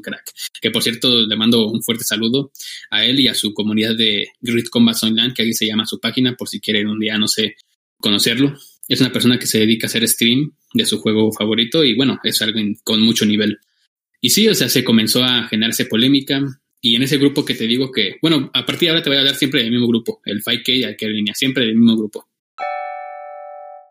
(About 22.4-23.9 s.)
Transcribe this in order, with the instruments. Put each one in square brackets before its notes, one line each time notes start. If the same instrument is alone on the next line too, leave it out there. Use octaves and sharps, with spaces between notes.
[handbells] D5 F#5 G5 E6